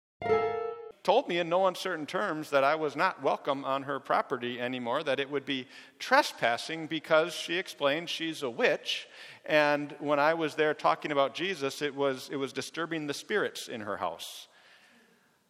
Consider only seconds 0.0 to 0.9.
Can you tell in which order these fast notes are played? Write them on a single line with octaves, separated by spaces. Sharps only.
F5 A#4 A4 G#5